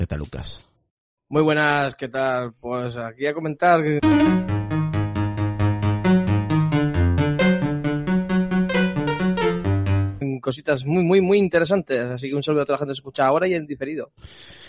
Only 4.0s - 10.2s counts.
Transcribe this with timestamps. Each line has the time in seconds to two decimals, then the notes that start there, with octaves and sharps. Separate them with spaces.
4.03 G#2 D#4
4.11 D4
4.20 D#4
4.26 F#3
4.48 G#2
4.71 D#3
4.93 G#2
5.15 G#2
5.37 G#2
5.60 G#2
5.82 G#2
6.04 F#3
6.27 G#2
6.50 D#3
6.72 D3
6.94 F2
7.18 D3
7.39 F#3 C5
7.62 D3
7.84 D3
8.07 F#3
8.29 F#3
8.51 F#3
8.69 C5
8.74 F#3 B4
8.96 D3
9.07 A#4
9.20 F#3
9.37 A#4
9.41 F3 A4
9.65 G2
9.86 G2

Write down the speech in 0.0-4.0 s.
¿Qué tal, Lucas? Muy buenas, ¿qué tal? Pues aquí a comentar